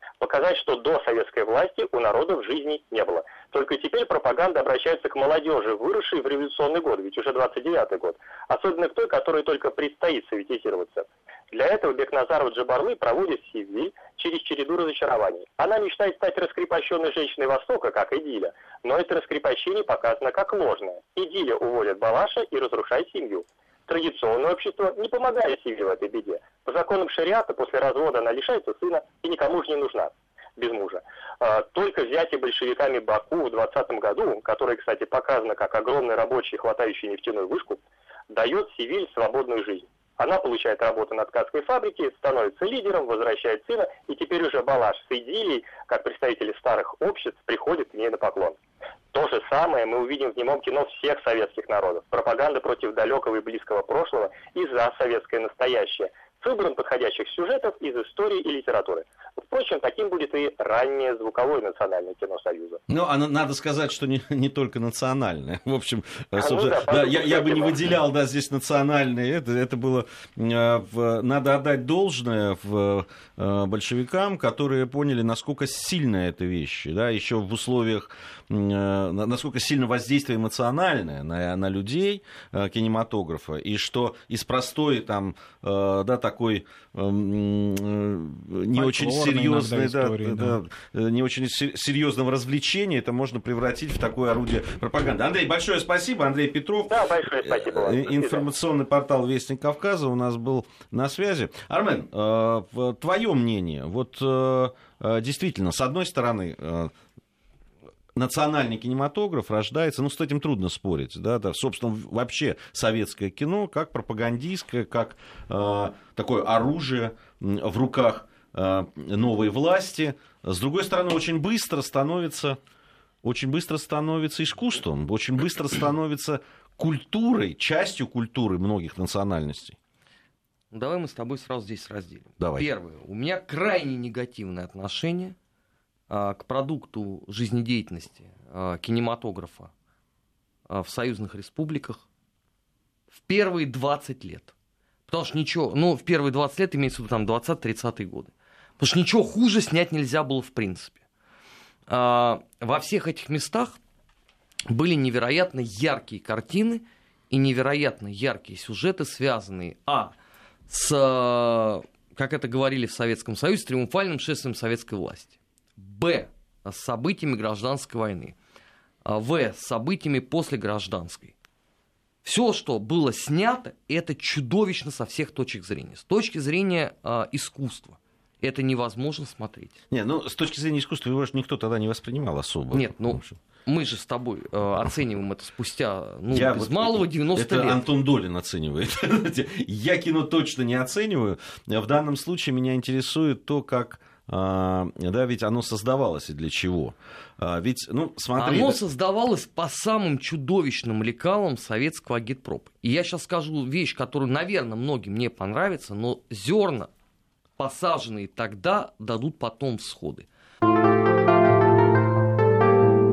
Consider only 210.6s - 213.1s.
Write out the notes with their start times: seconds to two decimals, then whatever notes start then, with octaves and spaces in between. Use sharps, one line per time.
210.62 A2 F4
210.76 A4
210.83 A2 G4
211.06 F3 G4
211.18 G4
211.28 A3 F4
211.44 A2 G4
211.61 A4
211.72 A2
211.78 A#4
211.94 A2 C5
212.16 A2
212.39 G3 A4
212.61 A#3 G4
212.82 A2